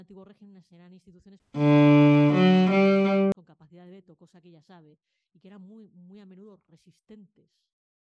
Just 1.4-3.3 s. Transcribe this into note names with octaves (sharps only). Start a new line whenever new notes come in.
D3
F#3
G3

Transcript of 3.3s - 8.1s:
con capacidad de veto, cosa que ella sabe, y que eran muy, muy a menudo resistentes